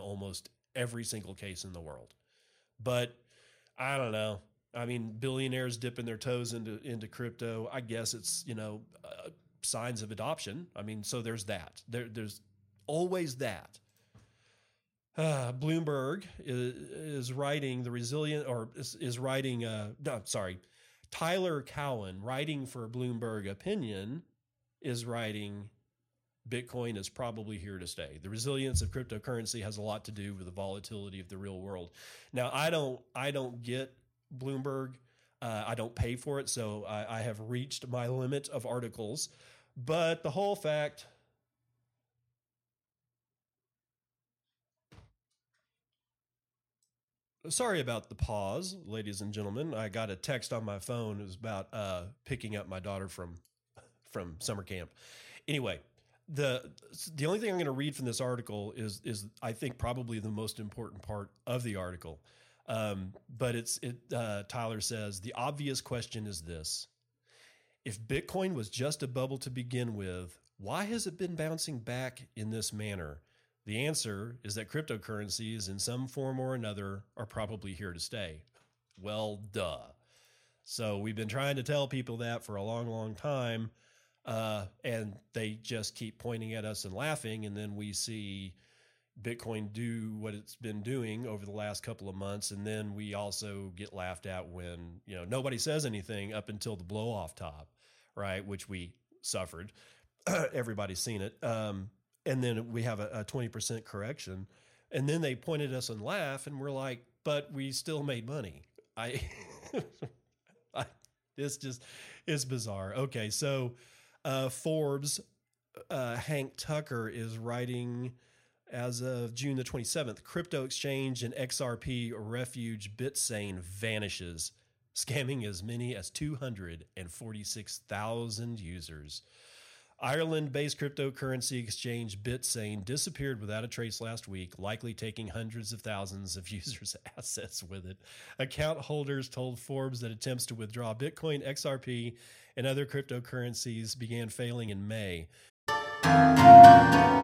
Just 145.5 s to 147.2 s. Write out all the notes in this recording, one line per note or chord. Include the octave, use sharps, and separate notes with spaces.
A4 D5
F2 D#3 F4 E5 G#5
G#2 C#3 A3 A#3 F4
E2 A#2 F#4 D5 G5
A3 B3 C#4 D#4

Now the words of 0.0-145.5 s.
almost every single case in the world. But I don't know. I mean, billionaires dipping their toes into into crypto. I guess it's you know uh, signs of adoption. I mean, so there's that. There, there's always that. Uh, Bloomberg is, is, writing the resilient, or is, is writing. Uh, no, sorry, Tyler Cowen, writing for Bloomberg Opinion, is writing. Bitcoin is probably here to stay. The resilience of cryptocurrency has a lot to do with the volatility of the real world. Now, I don't, I don't get Bloomberg. Uh, I don't pay for it, so I, I have reached my limit of articles. But the whole fact Sorry about the pause, ladies and gentlemen. I got a text on my phone. It was about uh, picking up my daughter from from summer camp. Anyway, the the only thing I'm going to read from this article is is I think probably the most important part of the article. Um, but it's it. Uh, Tyler says the obvious question is this: If Bitcoin was just a bubble to begin with, why has it been bouncing back in this manner? The answer is that cryptocurrencies, in some form or another, are probably here to stay. Well, duh. So we've been trying to tell people that for a long, long time, uh, and they just keep pointing at us and laughing. And then we see Bitcoin do what it's been doing over the last couple of months, and then we also get laughed at when you know nobody says anything up until the blow off top, right? Which we suffered. Everybody's seen it. Um, and then we have a, a 20% correction. And then they pointed us and laugh and we're like but we still made money. I, I this just is bizarre. Okay so uh, forbes uh, hank tucker is writing as of june the 27th crypto exchange and xrp refuge bitsane vanishes scamming as many as 246000 users Ireland based cryptocurrency exchange Bitsane disappeared without a trace last week, likely taking hundreds of thousands of users' assets with it. Account holders told Forbes that attempts to withdraw Bitcoin, XRP, and other cryptocurrencies began failing in May,